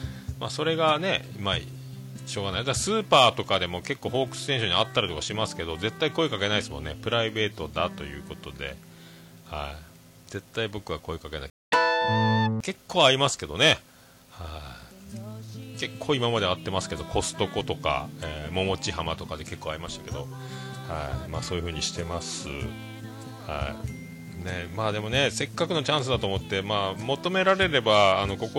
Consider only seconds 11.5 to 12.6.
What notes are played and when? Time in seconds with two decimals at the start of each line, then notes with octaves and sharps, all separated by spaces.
11.73 E4 B4 A5
12.04 A2